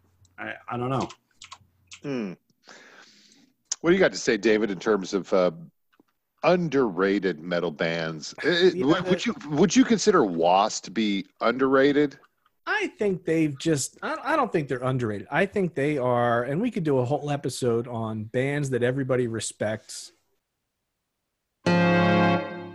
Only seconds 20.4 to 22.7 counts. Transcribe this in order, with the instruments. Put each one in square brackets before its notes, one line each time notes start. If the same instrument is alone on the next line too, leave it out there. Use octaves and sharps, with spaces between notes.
[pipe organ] G#2 C#4 C5 [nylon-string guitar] F3